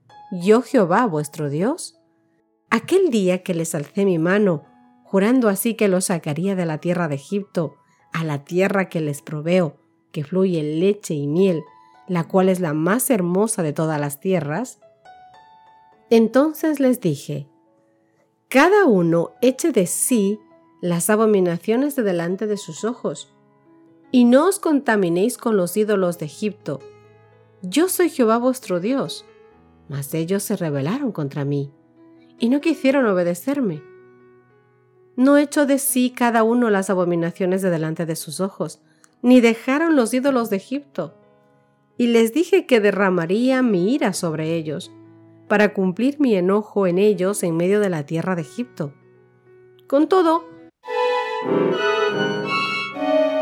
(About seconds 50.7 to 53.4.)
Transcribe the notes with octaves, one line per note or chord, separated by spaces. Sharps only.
A4 B4 G#5 A5 B5
C3 E3 F#3 G#3 D4 F#4
G#4 A4 B4 E5 D#6 F#6
C2 C3 D#3 G#3 C4 F#6
C#6 E6 F6
C#4 D4 D#5 F#5